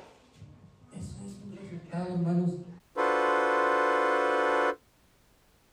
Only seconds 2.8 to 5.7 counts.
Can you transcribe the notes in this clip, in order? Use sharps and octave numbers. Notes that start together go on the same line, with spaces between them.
D4 F4 F#4 A4 B4 C5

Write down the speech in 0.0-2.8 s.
Eso es un resultado, hermanos,